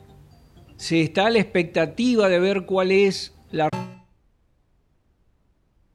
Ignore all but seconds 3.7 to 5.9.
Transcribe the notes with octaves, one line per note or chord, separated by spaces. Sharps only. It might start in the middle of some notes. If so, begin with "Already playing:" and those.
B2 F#3 A5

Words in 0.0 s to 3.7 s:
se está a la expectativa de ver cuál es la